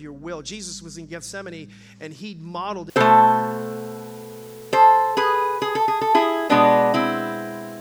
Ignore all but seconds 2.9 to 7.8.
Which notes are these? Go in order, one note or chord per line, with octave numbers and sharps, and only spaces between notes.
B2 A3 A4 C5
A4 C5
G#4 B4
G#4
A4
G#4
A4
E4 G#4
B2 G#3 B3 D4
C4 E4